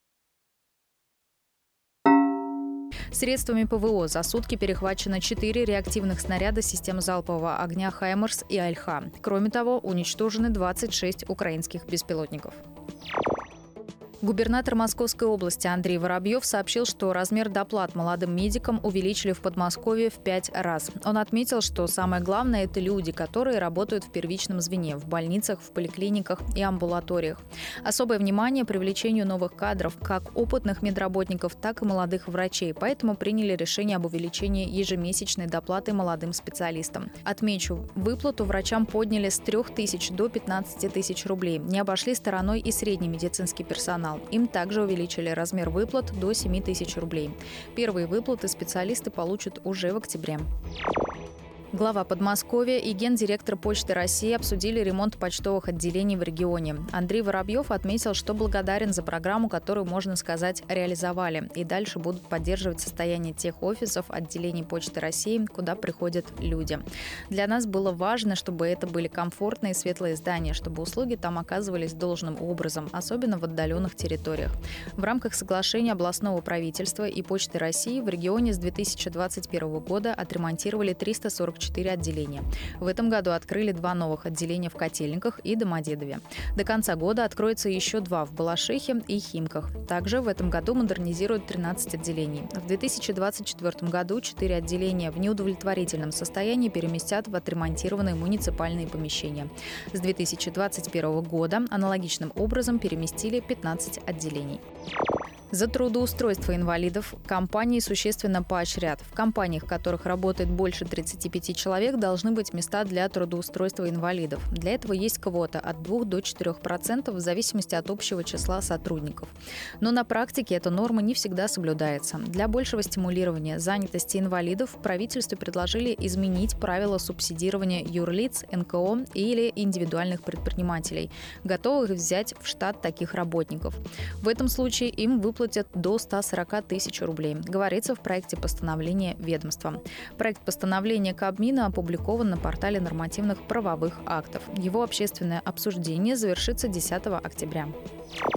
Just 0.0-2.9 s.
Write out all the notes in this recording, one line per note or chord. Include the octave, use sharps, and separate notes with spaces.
C#4 G4 F5 A#5 E6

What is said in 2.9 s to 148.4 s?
Средствами ПВО за сутки перехвачено 4 реактивных снаряда систем залпового огня «Хаймерс» и «Альха». Кроме того, уничтожены 26 украинских беспилотников. Губернатор Московской области Андрей Воробьев сообщил, что размер доплат молодым медикам увеличили в Подмосковье в пять раз. Он отметил, что самое главное– это люди, которые работают в первичном звене, в больницах, в поликлиниках и амбулаториях. Особое внимание привлечению новых кадров, как опытных медработников, так и молодых врачей, поэтому приняли решение об увеличении ежемесячной доплаты молодым специалистам. Отмечу, выплату врачам подняли с 3 тысяч до 15 тысяч рублей. Не обошли стороной и средний медицинский персонал персонал. Им также увеличили размер выплат до 7 тысяч рублей. Первые выплаты специалисты получат уже в октябре. Глава Подмосковья и гендиректор Почты России обсудили ремонт почтовых отделений в регионе. Андрей Воробьев отметил, что благодарен за программу, которую, можно сказать, реализовали. И дальше будут поддерживать состояние тех офисов, отделений Почты России, куда приходят люди. Для нас было важно, чтобы это были комфортные светлые здания, чтобы услуги там оказывались должным образом, особенно в отдаленных территориях. В рамках соглашения областного правительства и Почты России в регионе с 2021 года отремонтировали 344 4 отделения. В этом году открыли два новых отделения в Котельниках и Домодедове. До конца года откроется еще два в Балашихе и Химках. Также в этом году модернизируют 13 отделений. В 2024 году 4 отделения в неудовлетворительном состоянии переместят в отремонтированные муниципальные помещения. С 2021 года аналогичным образом переместили 15 отделений. За трудоустройство инвалидов компании существенно поощрят. В компаниях, в которых работает больше 35 человек, должны быть места для трудоустройства инвалидов. Для этого есть квота от 2 до 4% в зависимости от общего числа сотрудников. Но на практике эта норма не всегда соблюдается. Для большего стимулирования занятости инвалидов в предложили изменить правила субсидирования юрлиц, НКО или индивидуальных предпринимателей, готовых взять в штат таких работников. В этом случае им выплатят выплатят до 140 тысяч рублей, говорится в проекте постановления ведомства. Проект постановления Кабмина опубликован на портале нормативных правовых актов. Его общественное обсуждение завершится 10 октября.